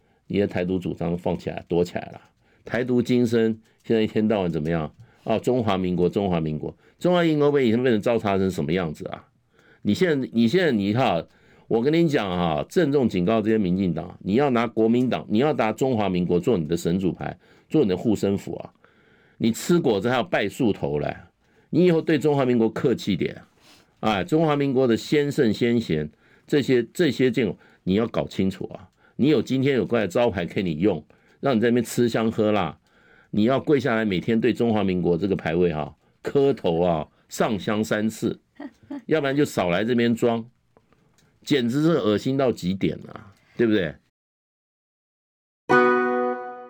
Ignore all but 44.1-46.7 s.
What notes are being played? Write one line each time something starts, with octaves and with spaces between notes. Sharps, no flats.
B3 F#4 B4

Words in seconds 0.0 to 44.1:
你的台独主张放起来躲起来了。台独精神现在一天到晚怎么样啊？中华民国，中华民国，中华民国被以前被人糟蹋成什么样子啊？你现在，你现在，你哈，我跟你讲啊，郑重警告这些民进党，你要拿国民党，你要拿中华民国做你的神主牌，做你的护身符啊！你吃果子还要拜树头来，你以后对中华民国客气点，啊，中华民国的先圣先贤这些这些这种你要搞清楚啊！你有今天有块招牌给你用，让你在那边吃香喝辣，你要跪下来每天对中华民国这个牌位哈磕头啊，上香三次，要不然就少来这边装，简直是恶心到极点啊，对不对？